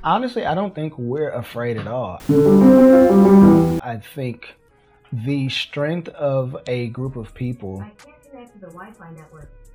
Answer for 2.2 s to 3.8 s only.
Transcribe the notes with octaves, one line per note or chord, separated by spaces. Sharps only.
D3
G3
C4
C4
F4
G3
G3
E2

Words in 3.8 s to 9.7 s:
I think the strength of a group of people. I can't connect to the Wi-Fi network.